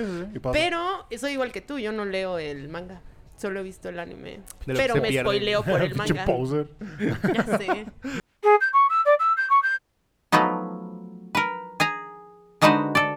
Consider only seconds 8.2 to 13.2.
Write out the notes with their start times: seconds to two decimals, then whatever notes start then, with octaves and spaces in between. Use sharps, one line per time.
8.43 G#4
8.60 G6
8.73 C#6
8.89 E6
9.05 D5
9.19 E6
9.37 G6
9.49 C#6
9.62 G6
10.32 F3 F#3 A3 B3 D#4
11.35 A#4 B4
11.80 G#4 G#5 A#5
12.62 D3 G#3 D#4 F#4 B4 C5
12.95 A4 D5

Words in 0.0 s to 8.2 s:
Sí, sí, sí. Pero soy igual que tú, yo no leo el manga. Solo he visto el anime. Pero me pierde. spoileo por el manga. poser. Ya sé.